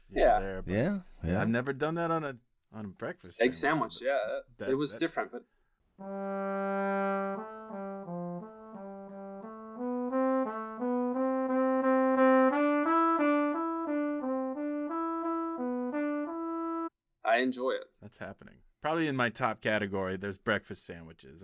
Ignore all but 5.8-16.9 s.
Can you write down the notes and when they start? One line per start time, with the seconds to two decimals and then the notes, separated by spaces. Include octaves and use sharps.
6.00 G3
7.37 A3
7.71 G3
8.06 F3
8.41 A3
8.74 G3
9.09 G3
9.42 A3
9.77 B3
10.11 C4
10.46 A3
10.79 B3
11.14 C4
11.49 C4
11.82 C4
12.17 C4
12.51 D4
12.85 E4
13.19 D4
13.54 E4
13.87 D4
14.22 C4
14.55 D4
14.89 E4
15.24 E4
15.58 B3
15.92 D4
16.27 E4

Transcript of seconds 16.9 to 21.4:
I enjoy it. That's happening. Probably in my top category. There's breakfast sandwiches.